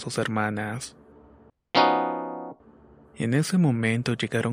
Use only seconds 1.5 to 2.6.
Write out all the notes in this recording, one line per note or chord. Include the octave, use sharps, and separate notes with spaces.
F3 B3 C#4 D#4 F#4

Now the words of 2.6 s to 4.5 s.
En ese momento llegaron